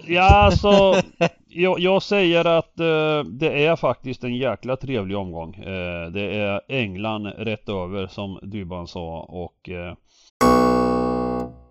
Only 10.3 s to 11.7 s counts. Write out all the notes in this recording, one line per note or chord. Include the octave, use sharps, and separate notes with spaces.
B1 C#6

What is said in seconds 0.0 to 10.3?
Ja, alltså jag, jag säger att eh, det är faktiskt en jäkla trevlig omgång. Eh, det är England rätt över som Dybban sa och eh,